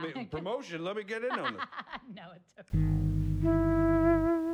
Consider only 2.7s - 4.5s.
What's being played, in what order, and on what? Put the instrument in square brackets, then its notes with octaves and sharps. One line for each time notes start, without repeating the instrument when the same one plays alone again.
[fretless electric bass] G1 D#3
[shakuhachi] E4